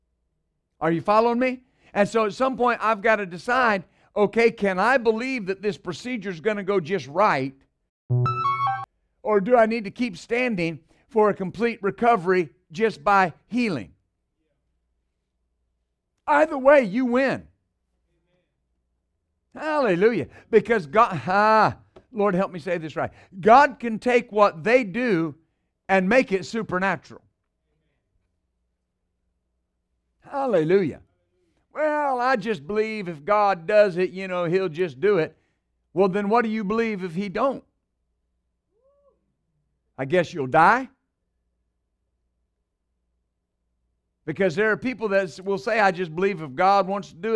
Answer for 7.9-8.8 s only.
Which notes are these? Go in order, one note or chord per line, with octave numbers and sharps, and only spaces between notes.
B2
E6
C#6
G5